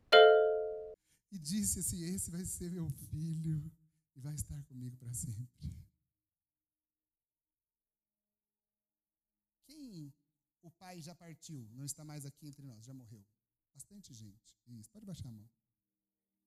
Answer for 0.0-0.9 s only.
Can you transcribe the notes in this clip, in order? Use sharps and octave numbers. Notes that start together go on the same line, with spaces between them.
A4 C5 D#5 F5 F6